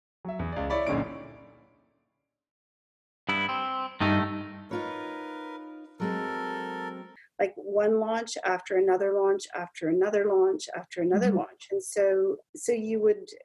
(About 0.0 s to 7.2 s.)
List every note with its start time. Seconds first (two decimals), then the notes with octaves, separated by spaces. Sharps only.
0.25 F#3 E5
0.39 E2
0.52 C#2 D5
0.70 E4 C#5 D5 B5
0.87 F#1 A#2 D3 C#4 D#4 D7
3.29 G2 B3 E4
3.49 C4
4.00 G2 D#3 A3 D#4
4.71 D#4 F4 A#4 B4 C#5
6.00 F#3 G#3 C4 A4 A#4